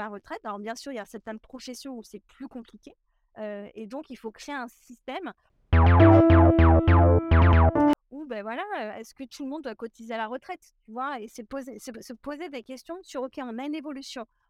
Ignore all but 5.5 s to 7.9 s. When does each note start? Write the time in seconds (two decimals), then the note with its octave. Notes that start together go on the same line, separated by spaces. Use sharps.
5.73 E2
5.86 F2
6.00 G2 E4
6.30 F2
6.59 E2
6.88 F2
7.31 E2
7.42 F2
7.53 E2
7.75 D4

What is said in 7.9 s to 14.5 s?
où, ben voilà, est-ce que tout le monde doit cotiser à la retraite, tu vois, et se poser, se, poser des questions sur, ok, on a une évolution,